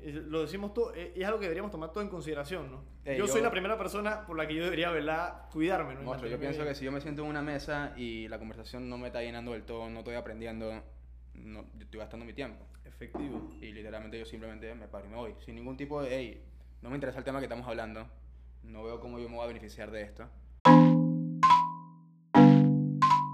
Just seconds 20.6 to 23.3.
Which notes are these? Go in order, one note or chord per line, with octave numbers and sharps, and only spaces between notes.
E3 B3 D4 B5
C6
B5
D3 G3 B3 D4
C6
B5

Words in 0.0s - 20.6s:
Lo decimos todo, y es algo que deberíamos tomar todo en consideración, ¿no? Eh, yo, yo, soy la primera persona por la que yo debería velar, cuidarme, ¿no? Monstruo, yo pienso que si yo me siento en una mesa y la conversación no me está llenando del todo, no estoy aprendiendo, no, yo estoy gastando mi tiempo. Efectivo. Y literalmente yo simplemente me paro y me voy. Sin ningún tipo de, hey, no me interesa el tema que estamos hablando, no veo cómo yo me voy a beneficiar de esto.